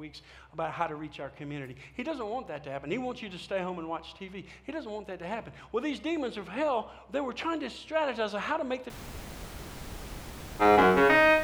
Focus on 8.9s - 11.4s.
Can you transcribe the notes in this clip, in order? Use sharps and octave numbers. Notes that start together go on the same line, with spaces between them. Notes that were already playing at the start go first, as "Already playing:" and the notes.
G#2
F#2
C#3
D#4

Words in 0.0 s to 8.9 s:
weeks, about how to reach our community. He doesn't want that to happen. He wants you to stay home and watch TV. He doesn't want that to happen. Well, these demons of hell, they were trying to strategize on how to make the